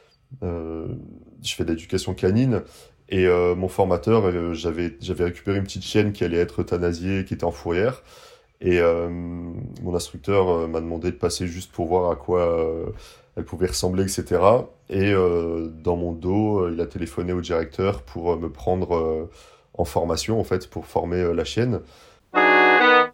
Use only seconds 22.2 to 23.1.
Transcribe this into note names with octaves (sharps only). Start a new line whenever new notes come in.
F#3 D4 D#4 F#4 G#4 B4
D#3 B3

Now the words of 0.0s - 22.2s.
Euh, je fais de l'éducation canine. Et euh, mon formateur, euh, j'avais récupéré une petite chienne qui allait être euthanasiée, qui était en fourrière. Et mon instructeur m'a demandé de passer juste pour voir à quoi elle pouvait ressembler, etc. Et dans mon dos, il a téléphoné au directeur pour me prendre en formation, en fait, pour former la chienne.